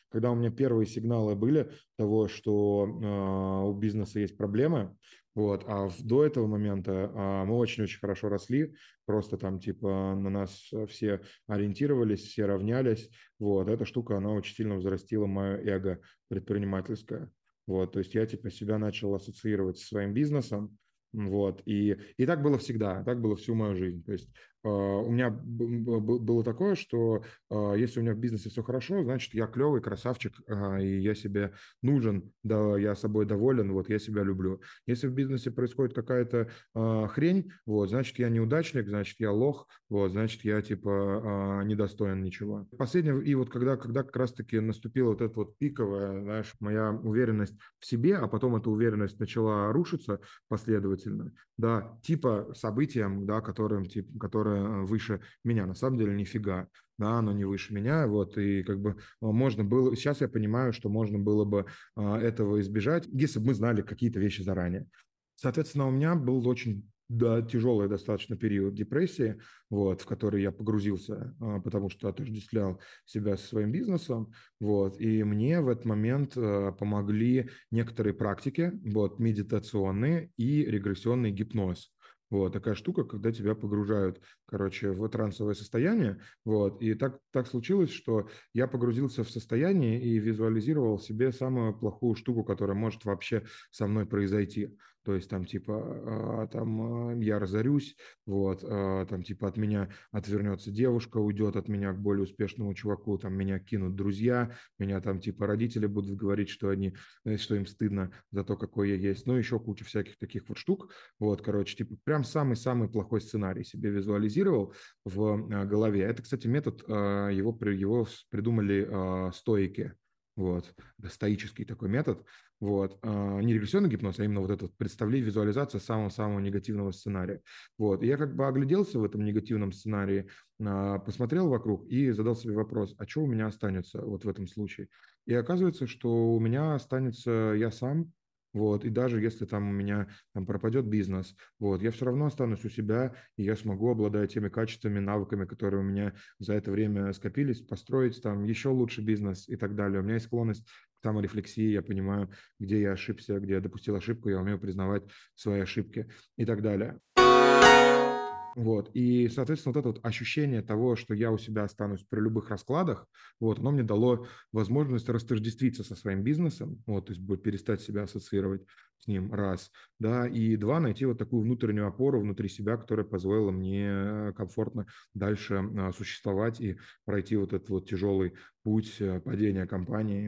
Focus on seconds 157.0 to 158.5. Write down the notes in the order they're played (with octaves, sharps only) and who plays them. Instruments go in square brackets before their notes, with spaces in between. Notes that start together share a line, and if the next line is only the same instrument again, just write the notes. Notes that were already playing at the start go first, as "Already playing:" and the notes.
[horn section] C#3 B3 [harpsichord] F#4
[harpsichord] G#4 [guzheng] F#5 A#5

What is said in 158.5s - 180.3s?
Вот. И, соответственно, вот это вот ощущение того, что я у себя останусь при любых раскладах, вот, оно мне дало возможность растождествиться со своим бизнесом, вот, то есть перестать себя ассоциировать с ним, раз, да, и два, найти вот такую внутреннюю опору внутри себя, которая позволила мне комфортно дальше а, существовать и пройти вот этот вот тяжелый путь э, падения компании,